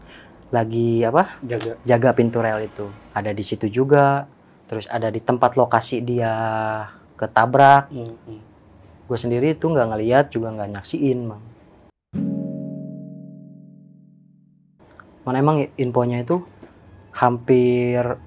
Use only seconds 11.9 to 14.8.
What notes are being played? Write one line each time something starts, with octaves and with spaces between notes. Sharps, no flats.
D3 F#3 G#3 A#3 C#4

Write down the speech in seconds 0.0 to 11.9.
lagi apa Jaga. jaga pintu rel itu. Ada di situ juga. Terus ada di tempat lokasi dia ketabrak. Mm-mm. gue sendiri itu nggak ngeliat juga nggak nyaksiin bang